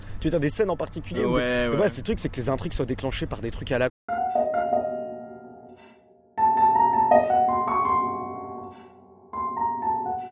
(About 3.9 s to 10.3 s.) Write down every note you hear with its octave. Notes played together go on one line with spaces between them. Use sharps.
F5
F#5
D#5
F5
D#5
A5
A5
A#5
A5
D#5
F#5
C6
C#6
C6
C6
A#5
A5
F#5